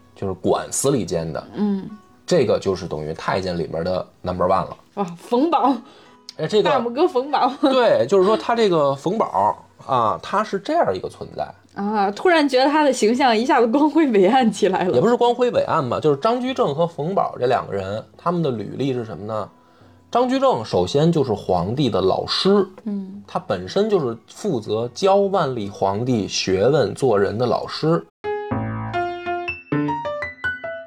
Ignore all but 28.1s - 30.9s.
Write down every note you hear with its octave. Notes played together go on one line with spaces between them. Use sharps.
G#4
A1
F4
F4
E7
D3
A#5
D5
B6
F#6
E5